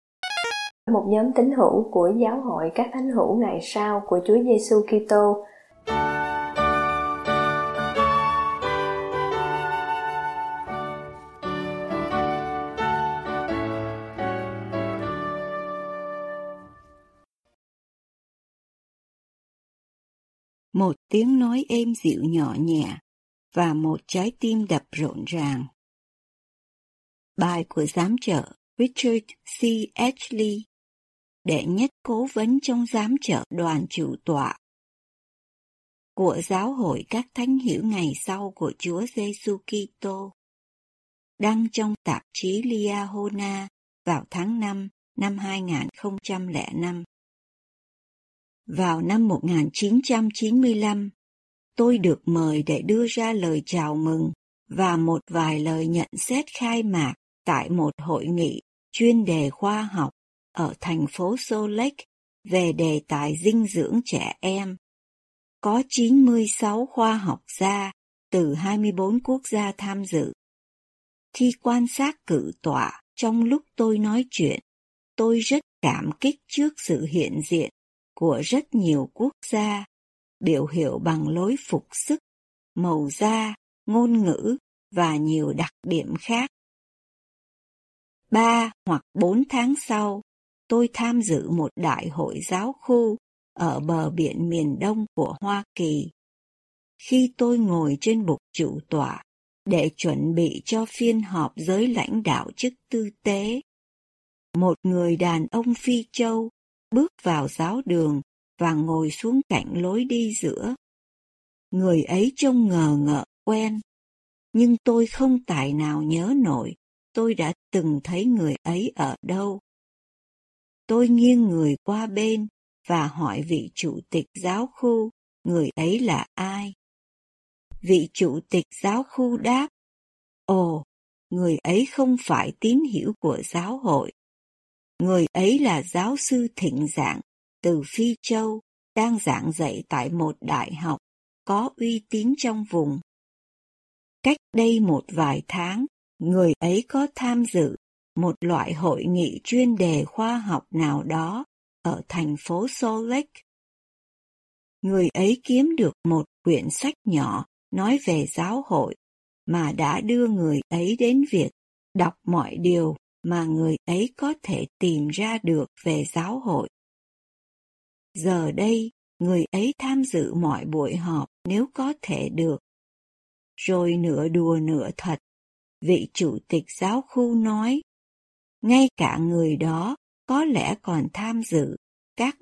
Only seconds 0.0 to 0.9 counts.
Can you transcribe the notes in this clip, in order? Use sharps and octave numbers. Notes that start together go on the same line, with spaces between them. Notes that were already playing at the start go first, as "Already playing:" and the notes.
F#5
G#5
F5
A#4
G#5